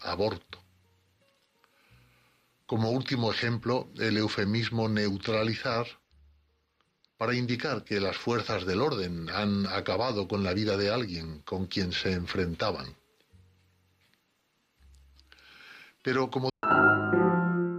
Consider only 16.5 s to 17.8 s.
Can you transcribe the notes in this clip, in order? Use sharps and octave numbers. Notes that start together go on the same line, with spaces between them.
E6
G#1 F6
F3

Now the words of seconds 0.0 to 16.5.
aborto. Como último ejemplo, el eufemismo neutralizar para indicar que las fuerzas del orden han acabado con la vida de alguien con quien se enfrentaban. Pero como